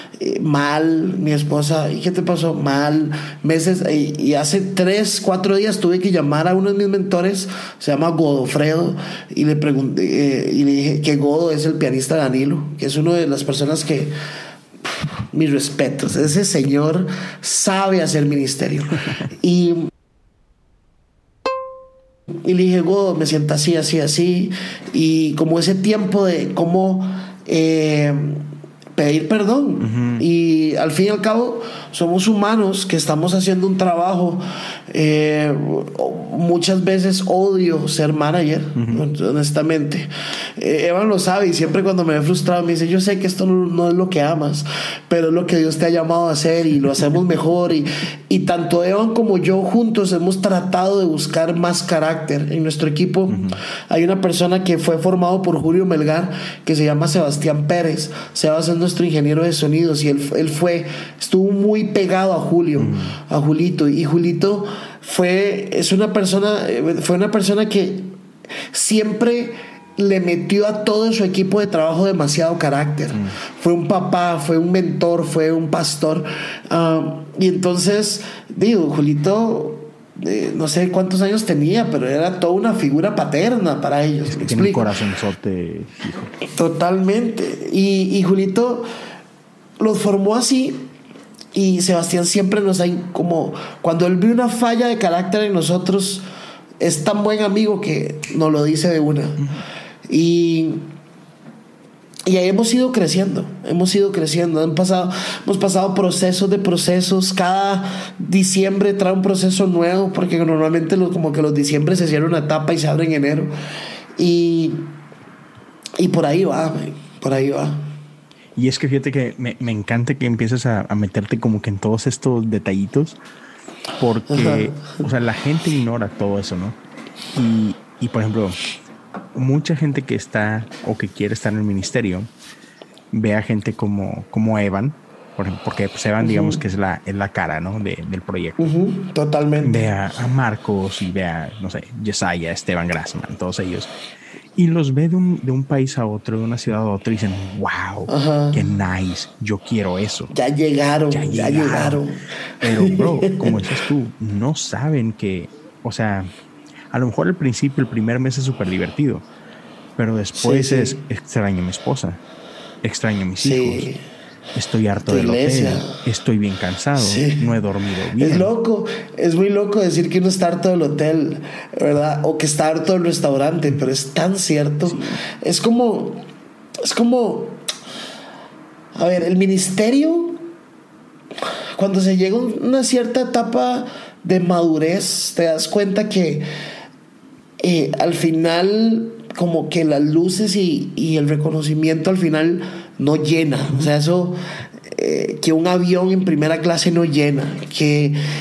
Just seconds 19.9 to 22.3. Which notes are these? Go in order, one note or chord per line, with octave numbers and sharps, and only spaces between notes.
C5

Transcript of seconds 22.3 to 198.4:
le dije, Godo, me siento así, así, así. Y como ese tiempo de cómo eh, pedir perdón. Y al fin y al cabo, somos humanos que estamos haciendo un trabajo. Eh, muchas veces odio ser manager, honestamente. Eh, Evan lo sabe y siempre cuando me ve frustrado me dice, yo sé que esto no, es lo que amas, pero es lo que Dios te ha llamado a hacer y lo hacemos mejor. Y, y tanto Evan como yo juntos hemos tratado de buscar más carácter en nuestro equipo. Hay una persona que fue formado por Julio Melgar que se llama Sebastián Pérez. Sebas es nuestro ingeniero de sonidos y él, él fue, estuvo muy pegado a Julio, a Julito. Y Julito fue, es una persona, fue una persona que siempre le metió a todo su equipo de trabajo demasiado carácter. Mm. Fue un papá, fue un mentor, fue un pastor. Ah, y entonces, digo, Julito, eh, no sé cuántos años tenía, pero era toda una figura paterna para ellos. Tiene un corazonzote, hijo. Totalmente. Y, y Julito los formó así. Y Sebastián siempre nos ha como cuando él vio una falla de carácter en nosotros, es tan buen amigo que nos lo dice de una. Y, y ahí hemos ido creciendo, hemos ido creciendo, hemos pasado, hemos pasado procesos de procesos, cada diciembre trae un proceso nuevo, porque normalmente como que los diciembre se cierra una etapa y se abre en enero. Y, y por ahí va, por ahí va. Y es que fíjate que me, me encanta que empieces a, a, meterte como que en todos estos detallitos, porque, o sea, la gente ignora todo eso, ¿no? Y, y por ejemplo, mucha gente que está o que quiere estar en el ministerio ve a gente como, como Evan, porque pues Evan, digamos que es la, es la cara ¿no? del proyecto. Totalmente. Ve a, Marcos y ve a, no sé, Yesaya, Esteban Grassman, todos ellos. Y los ve de un, de un país a otro, de una ciudad a otra, y dicen, wow, qué nice, yo quiero eso. Ya llegaron, ya, ya llegaron. Pero, bro, como dices tú, no saben que, o sea, a lo mejor al principio, el primer mes es súper divertido, pero después es extraño a mi esposa, extraño a mis hijos. Estoy harto de del hotel, estoy bien cansado, no he dormido bien. Es loco, es muy loco decir que uno está harto del hotel, ¿verdad? O que está harto del restaurante, pero es tan cierto. Es como, es como, a ver, el ministerio, cuando se llega a una cierta etapa de madurez, te das cuenta que eh, al final como que las luces y, y, el reconocimiento al final no llena. O sea, eso eh, que un avión en primera clase no llena, que,